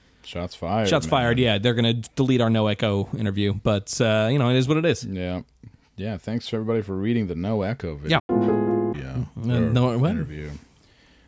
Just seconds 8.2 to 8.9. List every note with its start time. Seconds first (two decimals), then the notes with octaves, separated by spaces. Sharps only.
8.29 A2 G#3 B3 F4
8.48 G#4
8.67 F4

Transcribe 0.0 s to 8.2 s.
Shots fired. Shots man. fired. Yeah, they're gonna delete our no echo interview, but uh, you know it is what it is. Yeah. Yeah. Thanks for everybody for reading the No Echo Yeah.